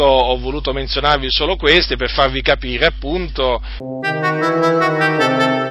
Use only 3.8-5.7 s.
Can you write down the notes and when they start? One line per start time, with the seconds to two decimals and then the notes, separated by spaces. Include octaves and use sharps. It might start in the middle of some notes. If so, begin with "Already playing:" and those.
Already playing: C3
4.03 D#3 G4
4.23 F#4
4.42 E3 E4
4.62 E4
4.81 D#3 F#4
5.00 G4
5.19 C3 A4
5.39 A4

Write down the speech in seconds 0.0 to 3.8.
ho voluto, menzionarvi solo queste per farvi capire appunto